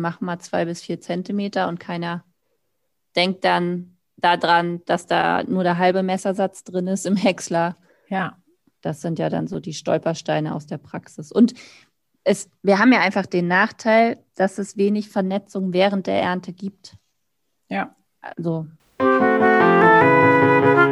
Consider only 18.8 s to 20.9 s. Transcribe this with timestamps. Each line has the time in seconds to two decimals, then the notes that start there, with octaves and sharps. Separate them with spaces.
19.00 C4 G4
19.20 A3 F#4
19.40 A3 F#4
19.60 F3 G4
19.81 E3 A4
20.01 C#3 B4
20.22 C#3
20.42 C#3
20.62 C#3 B4
20.75 F4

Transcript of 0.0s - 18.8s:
machen mal zwei bis vier Zentimeter und keiner denkt dann daran, dass da nur der halbe Messersatz drin ist im Häcksler. Ja. Das sind ja dann so die Stolpersteine aus der Praxis. Und es, wir haben ja einfach den Nachteil, dass es wenig Vernetzung während der Ernte gibt. Ja. Also